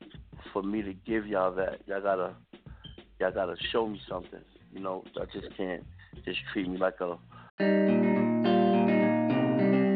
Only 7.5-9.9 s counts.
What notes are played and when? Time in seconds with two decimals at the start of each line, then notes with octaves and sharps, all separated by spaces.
7.60 G3 D#4
7.89 A#2
8.03 D#4
8.16 A#2
8.44 G3 F4
8.74 A#2
8.88 D#4
9.02 A#2
9.30 C3 D#4
9.59 G3
9.73 C4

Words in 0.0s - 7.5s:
for me to give y'all that, y'all gotta y'all gotta show me something. You know, I just can't just treat me like a